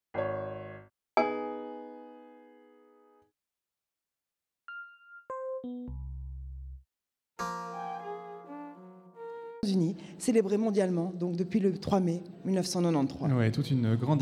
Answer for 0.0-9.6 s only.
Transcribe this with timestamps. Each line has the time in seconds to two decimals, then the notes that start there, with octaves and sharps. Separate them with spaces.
0.14 G#1 C#5
1.17 B3 D#4 G#4 G#5
4.68 F6
5.30 C5
5.64 B3
5.88 C2
7.39 F3 A#3 A#4
7.73 G5 G#5
8.03 G#4
8.47 D4
8.78 F#3
9.16 A#4